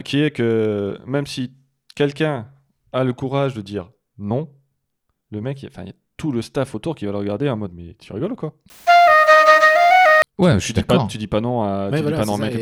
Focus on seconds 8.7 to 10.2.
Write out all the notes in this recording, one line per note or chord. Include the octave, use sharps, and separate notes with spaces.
F5
D#5
D#5
D#5
D#5
F5
F#5
D#5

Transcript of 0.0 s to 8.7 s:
qui est que même si quelqu'un a le courage de dire non, le mec, il- enfin, il y a tout le staff autour qui va le regarder en mode mais tu rigoles ou quoi?